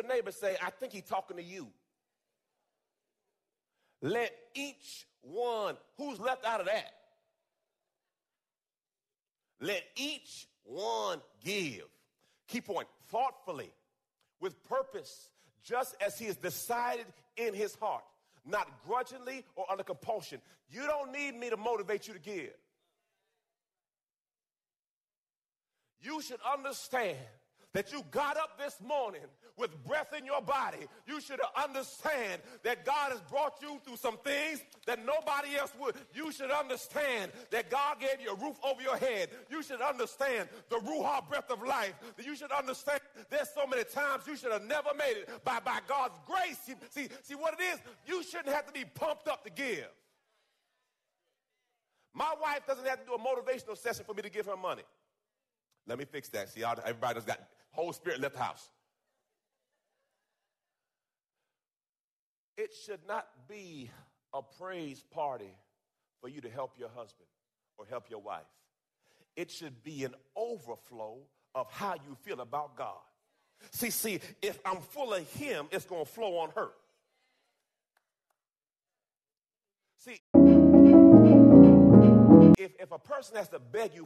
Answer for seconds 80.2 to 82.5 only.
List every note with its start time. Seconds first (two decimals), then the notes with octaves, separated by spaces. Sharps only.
80.34 E2 D#3 G3 C#4 E4
80.54 D#4
80.73 G#2 G3 C#4 E4
80.93 C#4 E4
81.12 A#2 G#3 D#4
81.32 C#4
81.51 E2 C#3 E3 G3 C#4
81.90 A#2 G#3
82.28 G2 E3 G#3